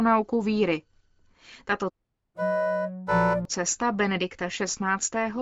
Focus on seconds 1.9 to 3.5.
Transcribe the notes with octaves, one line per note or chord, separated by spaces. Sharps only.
F#3 B4 D#5
A#1 F3 F#3 A4 B4 D5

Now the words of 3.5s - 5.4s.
cesta Benedikta XVI.